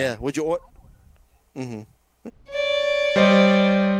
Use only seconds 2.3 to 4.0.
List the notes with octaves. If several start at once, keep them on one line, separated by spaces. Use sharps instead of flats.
C#5 D5
G3 C5 D#5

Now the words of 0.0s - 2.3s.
Yeah. Would you order? Mm-hmm.